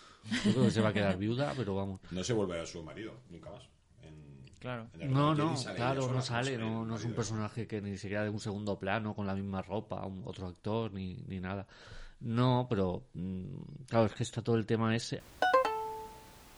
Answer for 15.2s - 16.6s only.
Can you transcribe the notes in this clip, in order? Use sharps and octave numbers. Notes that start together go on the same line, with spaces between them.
F#5
C5
A4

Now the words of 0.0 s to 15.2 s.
Yo creo que se va a quedar viuda, pero vamos. No se vuelve a su marido, nunca más. claro. no, no, claro, no sale, no, no es un personaje que ni siquiera de un segundo plano, con la misma ropa, un, otro actor, ni, ni nada. No, pero mm, claro, es que está todo el tema ese.